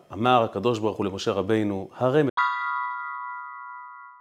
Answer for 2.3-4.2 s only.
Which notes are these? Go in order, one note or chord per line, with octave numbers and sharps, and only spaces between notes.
B5 C#6 D#6 F6 B6